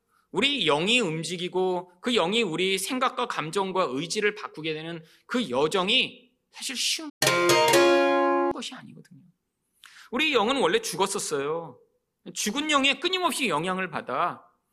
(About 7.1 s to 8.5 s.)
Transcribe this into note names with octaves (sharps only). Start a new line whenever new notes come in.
D#3
F3
A#3 D#4
D#4
C#4 F4